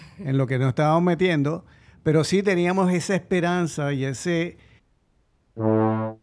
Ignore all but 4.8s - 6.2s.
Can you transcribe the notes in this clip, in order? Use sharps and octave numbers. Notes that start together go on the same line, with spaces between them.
A2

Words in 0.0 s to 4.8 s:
en lo que nos estábamos metiendo, pero sí teníamos esa esperanza y ese